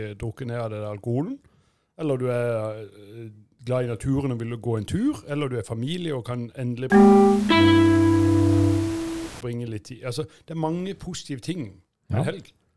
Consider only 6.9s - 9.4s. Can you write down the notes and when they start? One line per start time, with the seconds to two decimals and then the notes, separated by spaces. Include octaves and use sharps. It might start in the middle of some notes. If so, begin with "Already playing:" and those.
6.92 G#3 A#3 G4
7.50 G2 E4 B5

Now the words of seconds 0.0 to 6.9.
drukket ned av den alkoholen, eller du er eh, glad i naturen og vil gå en tur, eller du er familie og kan endelig